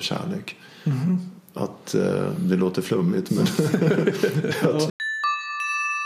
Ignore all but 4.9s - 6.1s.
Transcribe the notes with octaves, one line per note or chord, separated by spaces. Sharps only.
A6
D6
E7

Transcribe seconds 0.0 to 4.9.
kärlek. Att eh, det låter flummigt men jag,